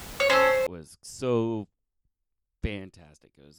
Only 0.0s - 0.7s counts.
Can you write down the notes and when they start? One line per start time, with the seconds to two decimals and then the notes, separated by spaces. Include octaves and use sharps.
0.20 C#5
0.30 C#4 A4 C5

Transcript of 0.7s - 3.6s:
was so fantastic. It was